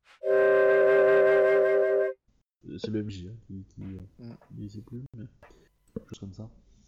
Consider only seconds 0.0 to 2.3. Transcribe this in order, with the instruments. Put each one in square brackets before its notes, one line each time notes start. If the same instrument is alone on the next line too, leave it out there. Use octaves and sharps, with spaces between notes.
[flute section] G4 C5 C#5 D#5